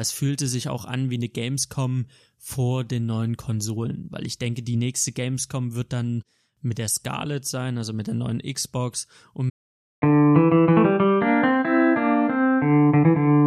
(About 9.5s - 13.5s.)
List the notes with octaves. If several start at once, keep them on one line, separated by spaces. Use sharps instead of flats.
D3
E3
E3
E3
A3
G3
G3
A#3 D4
C4
C4 E4
A#3 D4
C4
D3
D3
E3
D3